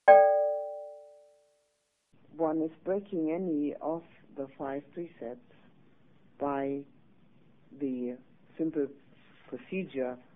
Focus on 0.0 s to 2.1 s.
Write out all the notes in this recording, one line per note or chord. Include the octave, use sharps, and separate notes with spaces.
A4 D5 G5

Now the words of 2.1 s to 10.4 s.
one is breaking any of the five precepts by the simple procedure